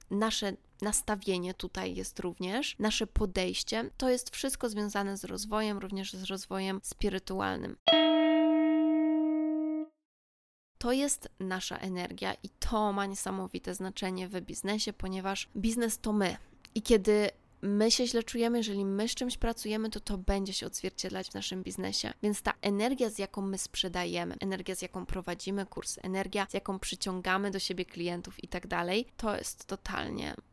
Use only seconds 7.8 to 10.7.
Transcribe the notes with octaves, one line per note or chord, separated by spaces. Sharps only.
D#4 E5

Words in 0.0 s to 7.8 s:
nasze nastawienie tutaj jest również, nasze podejście, to jest wszystko związane z rozwojem, również z rozwojem spirytualnym.